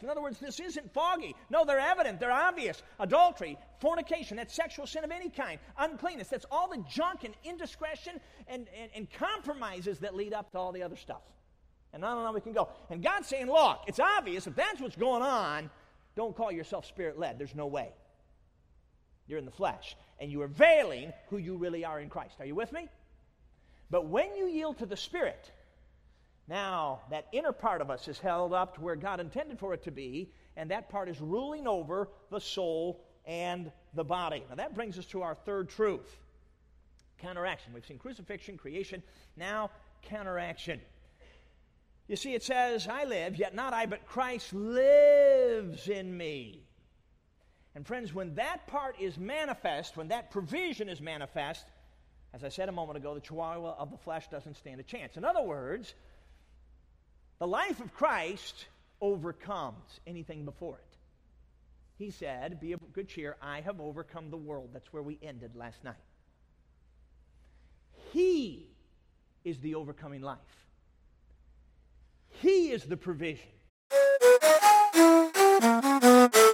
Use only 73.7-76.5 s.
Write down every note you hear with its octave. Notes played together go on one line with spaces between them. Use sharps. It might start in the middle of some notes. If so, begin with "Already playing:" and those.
C#5
B4
D#5
G#5
E4
G4
A#3
C#4
B3
A4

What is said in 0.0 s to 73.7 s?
In other words, this isn't foggy. No, they're evident. They're obvious. Adultery, fornication, that's sexual sin of any kind, uncleanness, that's all the junk and indiscretion and, and, and compromises that lead up to all the other stuff. And on and on we can go. And God's saying, look, it's obvious if that's what's going on, don't call yourself spirit led. There's no way. You're in the flesh. And you are veiling who you really are in Christ. Are you with me? But when you yield to the Spirit, now that inner part of us is held up to where God intended for it to be, and that part is ruling over the soul and the body. Now that brings us to our third truth counteraction. We've seen crucifixion, creation, now counteraction. You see, it says, I live, yet not I, but Christ lives in me. And friends, when that part is manifest, when that provision is manifest, as I said a moment ago, the chihuahua of the flesh doesn't stand a chance. In other words, the life of Christ overcomes anything before it. He said, Be of good cheer, I have overcome the world. That's where we ended last night. He is the overcoming life. He is the provision